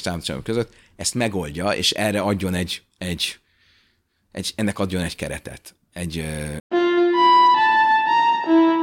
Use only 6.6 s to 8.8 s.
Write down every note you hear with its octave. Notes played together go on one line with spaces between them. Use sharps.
F4
B5
A5
A#5
E4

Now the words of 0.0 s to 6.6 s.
számítások között, ezt megoldja, és erre adjon egy, egy, egy ennek adjon egy keretet. Egy,